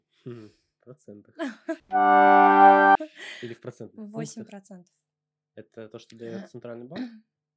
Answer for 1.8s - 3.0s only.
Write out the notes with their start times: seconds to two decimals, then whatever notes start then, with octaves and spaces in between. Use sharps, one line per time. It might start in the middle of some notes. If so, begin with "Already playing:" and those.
1.92 G3 D4 G4 F#5
2.49 G5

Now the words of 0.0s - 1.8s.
В процентах.